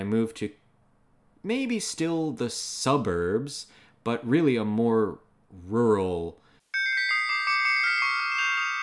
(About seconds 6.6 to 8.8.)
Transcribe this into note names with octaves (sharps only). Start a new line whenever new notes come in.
G6 C#7
C7
G6 B6
D#6 C7
D6 C7
D6 C#7
D6 C#7
C7
F6 B6
C#6 C7
F6
E7
G6 F7
D#6 F7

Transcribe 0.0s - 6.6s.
moved to maybe still the suburbs, but really a more rural,